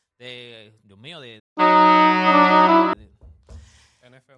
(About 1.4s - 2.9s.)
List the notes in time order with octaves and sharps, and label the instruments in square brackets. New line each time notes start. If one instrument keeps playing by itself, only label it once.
[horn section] F#3 [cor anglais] D#4
[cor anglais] D#4
D4
D#4
E4